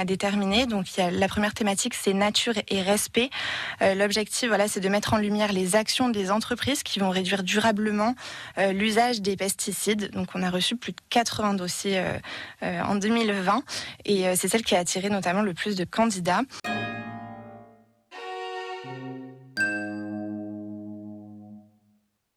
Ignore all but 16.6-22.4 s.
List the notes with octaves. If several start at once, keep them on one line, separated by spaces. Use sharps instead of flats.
A#1 A2 D#5 F5 G#5
F#4 A#4
C3
G#2 G6 E7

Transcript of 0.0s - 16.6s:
a déterminées. Donc, il y a la première thématique, c'est nature et respect. L'objectif, voilà, c'est de mettre en lumière les actions des entreprises qui vont réduire durablement l'usage des pesticides. Donc, on a reçu plus de 80 dossiers en 2020 et euh, c'est celle qui a attiré notamment le plus de candidats.